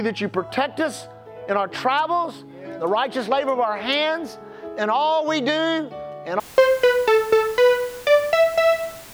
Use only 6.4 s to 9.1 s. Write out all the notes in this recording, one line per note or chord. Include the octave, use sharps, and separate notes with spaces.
C5
B4
A4
A4
B4
D5
E5
E5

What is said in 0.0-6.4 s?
you that you protect us in our travels, the righteous labor of our hands, and all we do and